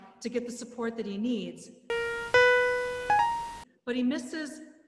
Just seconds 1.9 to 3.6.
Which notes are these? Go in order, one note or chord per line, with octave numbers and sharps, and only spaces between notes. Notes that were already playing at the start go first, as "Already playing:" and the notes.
Already playing: A#4
B4
G#5
A#5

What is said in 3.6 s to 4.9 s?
but he misses